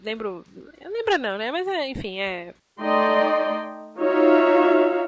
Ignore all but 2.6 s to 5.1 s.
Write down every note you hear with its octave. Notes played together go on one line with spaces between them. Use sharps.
A3 D#4 D5 D#5 G5 C6
D#4 F4 F#4 C#5 E5 F5